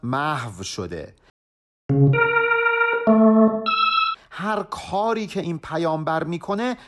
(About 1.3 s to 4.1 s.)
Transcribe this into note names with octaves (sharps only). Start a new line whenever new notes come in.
C#3
A#4
A3
E6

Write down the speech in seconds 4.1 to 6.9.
هر کاری که این پیامبر می‌کنه